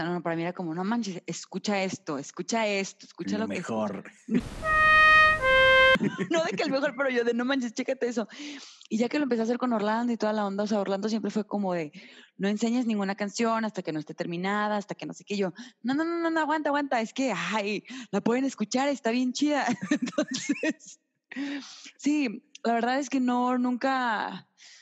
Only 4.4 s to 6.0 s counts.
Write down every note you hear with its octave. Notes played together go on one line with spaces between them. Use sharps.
D#5
C5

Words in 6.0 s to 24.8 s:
No, de que el mejor, pero yo de no manches, chécate eso. Y ya que lo empecé a hacer con Orlando y toda la onda, o sea, Orlando siempre fue como de, no enseñes ninguna canción hasta que no esté terminada, hasta que no sé qué. Yo, no, no, no, no, aguanta, aguanta, es que, ay, la pueden escuchar, está bien chida. Entonces, sí, la verdad es que no, nunca,